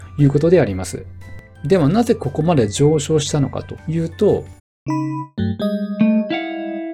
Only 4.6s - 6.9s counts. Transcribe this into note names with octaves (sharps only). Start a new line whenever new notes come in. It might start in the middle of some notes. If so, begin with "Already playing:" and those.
C#3 D#4 B5
G2 F#3 A3
G3 G#3 D#5
A3
E4 F5 F#5